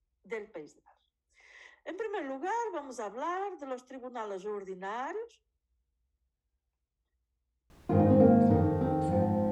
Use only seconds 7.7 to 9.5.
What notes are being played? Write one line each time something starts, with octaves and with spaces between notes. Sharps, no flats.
G#2 D#3 F4
D#4
C4
A#3
F2 D#3 D#4
C4
G#2 F3